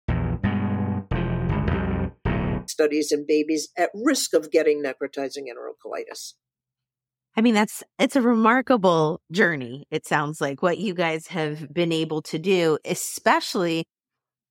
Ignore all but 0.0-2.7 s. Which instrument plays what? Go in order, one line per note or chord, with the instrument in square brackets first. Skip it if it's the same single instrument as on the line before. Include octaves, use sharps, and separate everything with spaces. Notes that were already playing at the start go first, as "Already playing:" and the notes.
[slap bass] A#1 E2
G2 B2 G#3
E1 F3
G1 C#2
B1 F2 G3
D1 B1 G#2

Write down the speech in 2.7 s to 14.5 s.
studies in babies at risk of getting necrotizing enterocolitis. I mean, that's, it's a remarkable journey. It sounds like what you guys have been able to do, especially